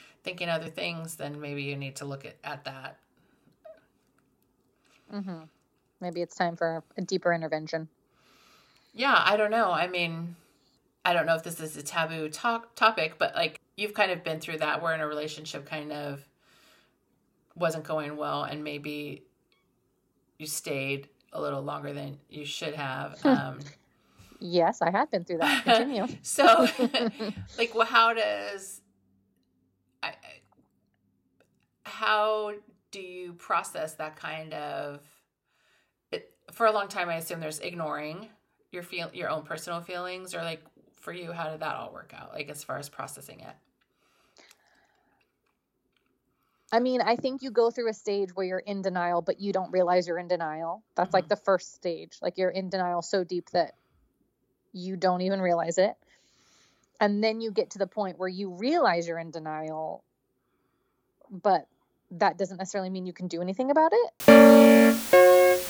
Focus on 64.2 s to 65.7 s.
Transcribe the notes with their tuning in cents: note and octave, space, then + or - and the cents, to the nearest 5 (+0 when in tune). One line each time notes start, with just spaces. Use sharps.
A#3 -45 C#4 +0 D5 +0
F#4 -35 C#5 -45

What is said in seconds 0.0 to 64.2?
thinking other things, then maybe you need to look at, at that. hmm Maybe it's time for a deeper intervention. Yeah, I don't know. I mean, I don't know if this is a taboo talk topic, but like you've kind of been through that where in a relationship kind of wasn't going well and maybe you stayed a little longer than you should have. Um Yes, I have been through that. Continue. so like well, how does I I- how do you process that kind of it, for a long time I assume there's ignoring your feel your own personal feelings or like for you how did that all work out like as far as processing it I mean, I think you go through a stage where you're in denial, but you don't realize you're in denial. That's like the first stage. Like you're in denial so deep that you don't even realize it. And then you get to the point where you realize you're in denial, but that doesn't necessarily mean you can do anything about it.